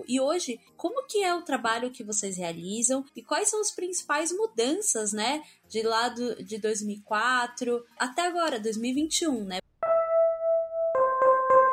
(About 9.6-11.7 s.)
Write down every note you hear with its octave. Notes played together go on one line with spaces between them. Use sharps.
E5
C5
C5
C5